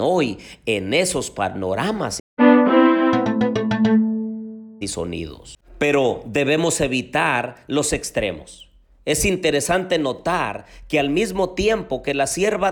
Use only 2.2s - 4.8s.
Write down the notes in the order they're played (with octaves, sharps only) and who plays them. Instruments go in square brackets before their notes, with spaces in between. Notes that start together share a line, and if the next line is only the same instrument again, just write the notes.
[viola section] B3 D4
C4 E4
[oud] B3
A3
B3
A3
A3
A3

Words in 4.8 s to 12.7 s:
y sonidos. Pero debemos evitar los extremos. Es interesante notar que al mismo tiempo que la sierva